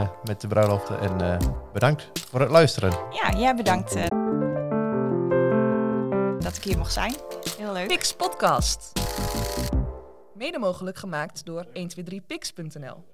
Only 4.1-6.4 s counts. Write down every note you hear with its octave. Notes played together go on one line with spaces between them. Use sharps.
A3 G4
A4
D3
C5
D3 D5
A3
C3
F3
C3 C5
A3
C3
C3
G3